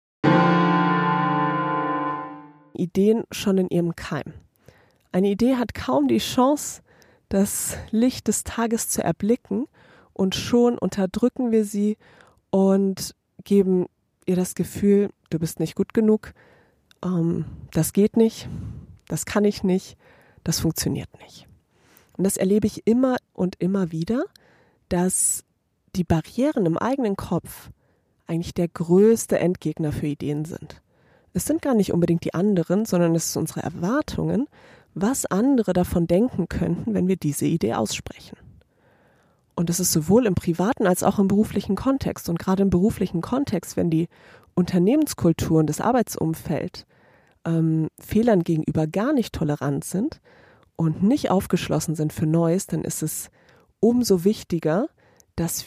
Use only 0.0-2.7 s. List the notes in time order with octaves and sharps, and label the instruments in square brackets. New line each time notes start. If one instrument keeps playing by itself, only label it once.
[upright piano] D3 D#3 F3